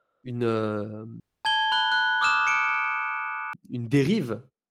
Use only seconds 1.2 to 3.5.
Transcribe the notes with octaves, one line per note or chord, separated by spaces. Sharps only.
A5 G#6 G7
B5 F#6 G7
F#6
D6 D#6 F6 F#6 E7
C#7 D7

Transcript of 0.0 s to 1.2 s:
une, euh,